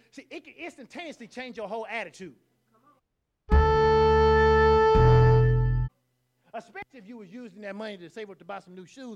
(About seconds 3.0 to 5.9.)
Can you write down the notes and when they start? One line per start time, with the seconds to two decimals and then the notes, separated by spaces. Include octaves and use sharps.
3.52 D2 A4
4.95 E1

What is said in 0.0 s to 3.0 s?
See, it can instantaneously change your whole attitude.